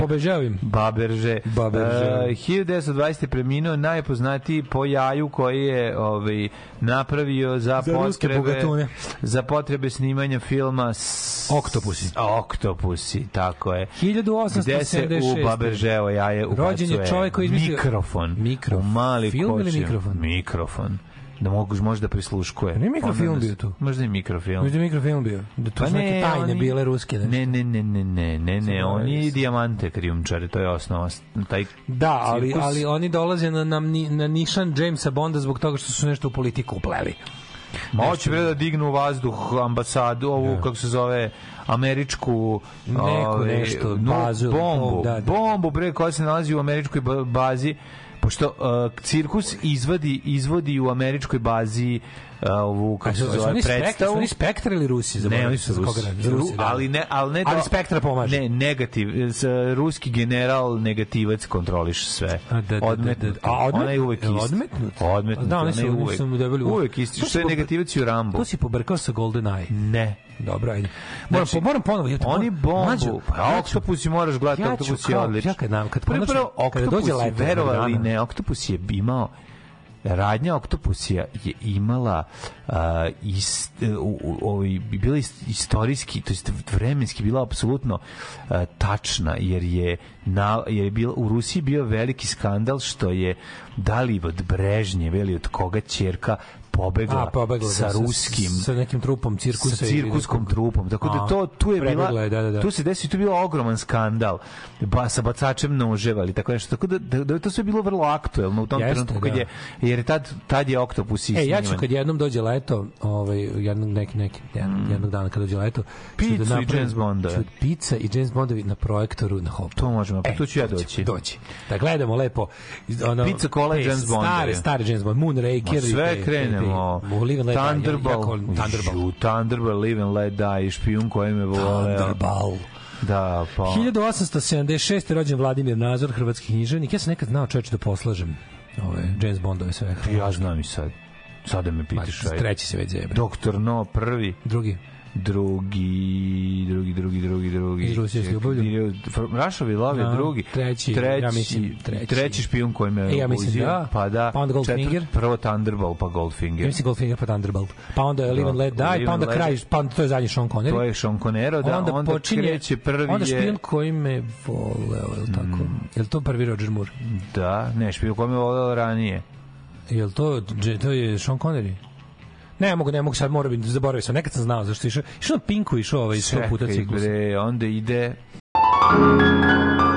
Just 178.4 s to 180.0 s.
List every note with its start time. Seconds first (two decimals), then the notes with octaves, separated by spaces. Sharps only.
178.55 A5
178.64 B5
178.73 C#6
178.82 D6
178.90 F2 C#3 G#3 F6
179.19 G#6
179.43 G#6
179.49 F#6
179.79 D6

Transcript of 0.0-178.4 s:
Pobežavim. Baberže. Baberže. Uh, 1920. preminuo najpoznatiji po jaju koji je ovaj, napravio za, Za potrebe za potrebe snimanja filma s... Oktopusi. Oktopusi, tako je. 1876. Gde se u Baberževo jaje ubacuje Rođen je čovjek koji izmislio- mikrofon. Mikrofon. U mali Film ili kočiju. mikrofon? Mikrofon. Da mogu može da prisluškuje. Nije mikrofilm Onda bio tu? Možda i mikrofilm. Možda je mikrofilm bio. Da to Pa su neke ne, tajne oni- bile ruske. nešto. Ne, ne, ne, ne, ne, ne, ne, Zaboravio on je i dijamante krijumčare, to je osnova. Taj Da, ali, cirkus. ali oni dolaze na, na, na nišan Jamesa Bonda zbog toga što su nešto u politiku upleli. Ma hoće bre da dignu u vazduh ambasadu, ovu, kako se zove, američku Neku ovaj, nešto, bazu bombu, bom, da, da. bombu bre koja se nalazi u američkoj ba- bazi pošto uh, cirkus izvadi izvodi u američkoj bazi uh, ovu kako se zove spektar, su predstavu oni spektar ili Rusi? Ne, Zaboravio oni su za Rusi. Za Rusi, da. ali ne, ali ne Ali Spektra pomaže. Ne, negativ. S, ruski general negativac kontroliše sve. A, da, da, odmetnut. da, da. A, odmet- Ona je uvek isti. odmetnut? Odmetnut. Da, oni su- uvek. su mu Uvek isti. To Što je negativac i u Rambu. To si pobrkao sa Golden Eye. Ne. Dobro, ajde. Moram, Znači, po- moram ponovo. Ja, Oni bombu, Mlađo, pa ja ću- oktopusi moraš gledati, ja oktopus je odličan. ja kad nam- kad Prvo, prvo, oktopus dođe je, verovali ne, oktopus je imao radnja oktopusija je imala uh, ist, u, u, ovaj, bila ist, istorijski, to jest vremenski bila apsolutno uh, tačna, jer je na, jer je bila, u Rusiji bio veliki skandal što je da li od Brežnjeva ili od koga ćerka pobegla, A, pobegla, sa da, ruskim sa nekim trupom cirkusa sa cirkuskom nekog- trupom. Tako da to tu je bila je, da, da, da. tu se desi tu je bio ogroman skandal. Ba sa bacačem noževa ili tako nešto. Tako da, da, da to sve bilo vrlo aktuelno u tom Jeste, trenutku kad da. je jer je tad tad je Oktopus E, ja ću kad jednom dođe leto, ovaj, jednog, neki, neki, jedan, jednog dana kad dođe leto, Mm. Picu i James ću Pizza i James Bondovi na projektoru na Hopu. To možemo, pa tu ću ja doći. Doći. Da gledamo lepo. Ono, Pizza, kola i James Bondovi. Stare, stare James Bond, Moonraker. I sve krenemo. Live and. Ja- Thunderball. ja Thunderball. Ju, Thunderball, Live and Let Die, špijun koji me voleo. Thunderball. Da, pa... 1876. rođen Vladimir Nazor, hrvatski književnik. Ja sam nekad znao čoveče da poslažem ove James Bondove sve. Ja znam i sad. Sada me pitaš. ajde. treći se već zebe. Doktor No prvi. Drugi. Drugi, drugi, drugi, drugi, drugi. Iz Rusije s ljubavlju? Rašovi lov je drugi. treći, treći, ja mislim, treći. treći špijun koji me E, ja mislim uzio. da. Pa da. Pa onda Goldfinger. četvrt- Prvo Thunderbolt, pa Goldfinger. Ja mislim Goldfinger pa Thunderbolt. Pa onda Live and Da, Let Die, pa onda kraj, pa onda to je zadnji Sean Connery. To je Sean Conero, da, onda, onda počinje, kreće prvi onda je... Mm. špijun koji me voleo, je li tako? Je li to prvi Roger Moore? Da, ne, špijun koji me voleo ranije. Je li to, to je Sean Connery? Ne mogu, ne mogu sad, mora biti, zaboravio sam, nekad sam znao zašto išao, išao na Pinku, išao ovaj sto puta Čekaj, ciklus. bre, onda ide...